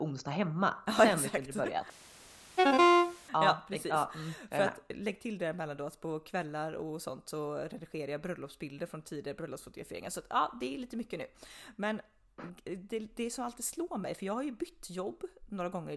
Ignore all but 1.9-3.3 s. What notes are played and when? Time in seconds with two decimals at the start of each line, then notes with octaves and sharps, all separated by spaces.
2.58 F#4
2.65 C#4
2.72 C4
2.79 F4